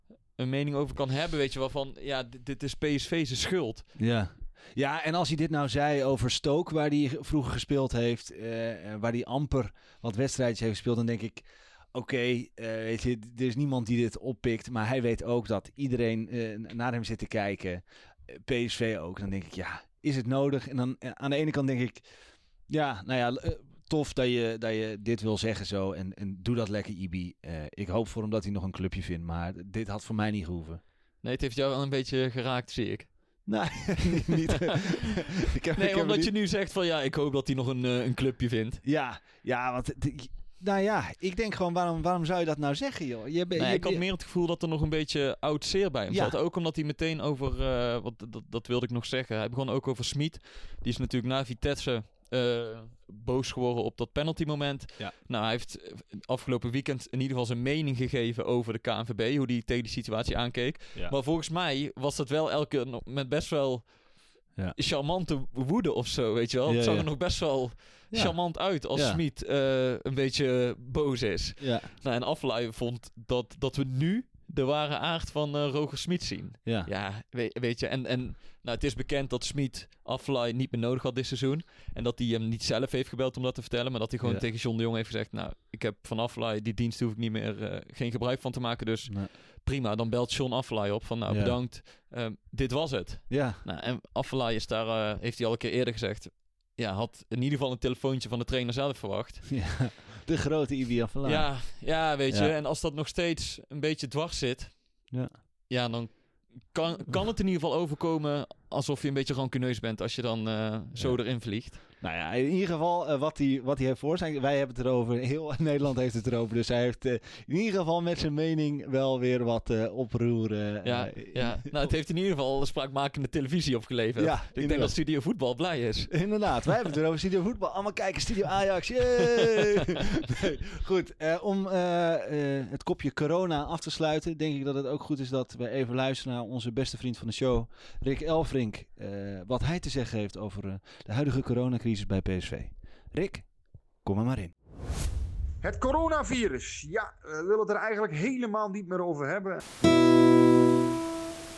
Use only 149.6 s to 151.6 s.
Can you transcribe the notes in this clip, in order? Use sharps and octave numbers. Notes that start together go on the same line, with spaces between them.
B2 E4